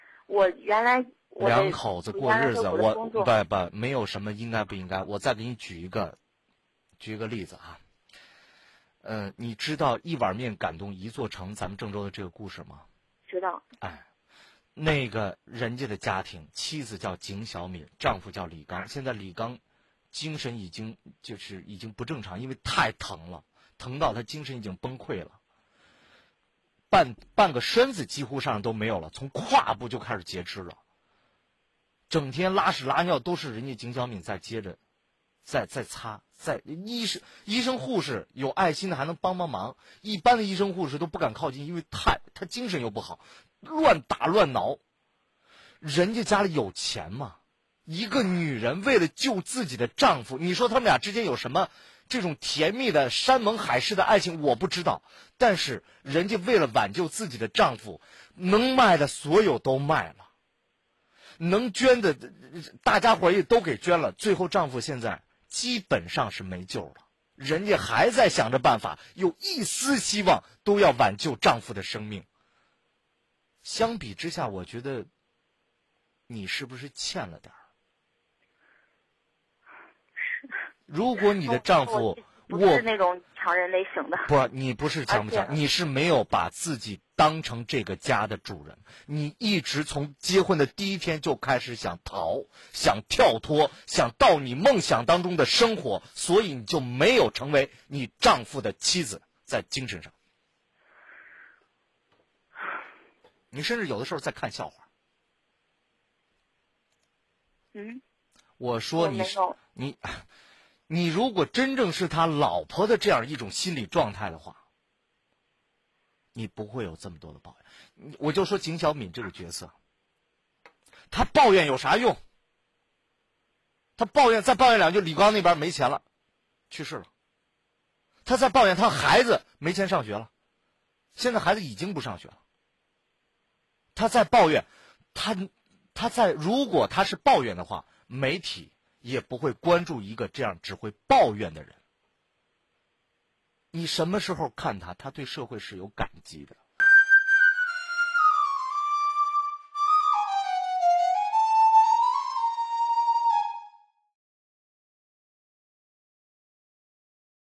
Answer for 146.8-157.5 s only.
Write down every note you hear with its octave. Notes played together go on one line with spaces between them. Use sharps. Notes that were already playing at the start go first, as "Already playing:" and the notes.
Already playing: G6
G6
F#6
F#6
F6
D#6
D6
C#6
C6
D6
D6
D#6
D6
G#5
G5
F#5
F#5
F5
F#5
G#5
A5
A5
A#5
B5
C#6
C6
A#5
G#5